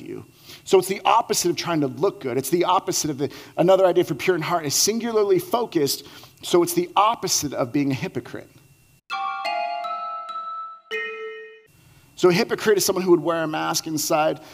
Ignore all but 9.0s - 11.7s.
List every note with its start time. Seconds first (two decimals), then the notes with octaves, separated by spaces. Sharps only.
9.10 G5 C#6 D6 F6 E7
9.45 E5 F5 G#5 D#7 F7
9.84 E6
10.29 E6
10.91 A4 A#6 C7 D#7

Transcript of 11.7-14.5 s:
So, a hypocrite is someone who would wear a mask inside